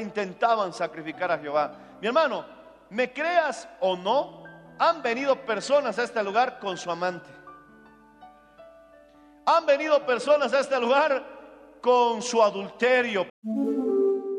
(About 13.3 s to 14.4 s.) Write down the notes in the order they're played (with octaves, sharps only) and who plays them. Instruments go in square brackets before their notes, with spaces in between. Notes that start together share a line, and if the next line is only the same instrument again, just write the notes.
[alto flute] A3
C#4
A4
C4
G4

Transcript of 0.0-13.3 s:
intentaban sacrificar a Jehová. Mi hermano, me creas o no, han venido personas a este lugar con su amante. Han venido personas a este lugar con su adulterio,